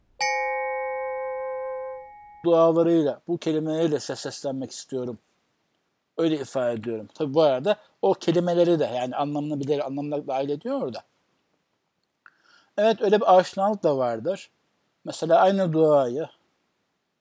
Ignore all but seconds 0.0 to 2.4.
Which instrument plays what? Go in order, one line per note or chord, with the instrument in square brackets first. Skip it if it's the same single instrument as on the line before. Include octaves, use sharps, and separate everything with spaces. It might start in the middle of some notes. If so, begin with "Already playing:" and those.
[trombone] C5 [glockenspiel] G#5 A#6 C#7